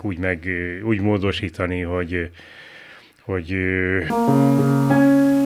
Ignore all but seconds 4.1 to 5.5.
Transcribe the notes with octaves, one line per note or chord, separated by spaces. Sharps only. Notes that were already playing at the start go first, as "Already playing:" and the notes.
Already playing: A#3
C#3
C#3
C#4 G#5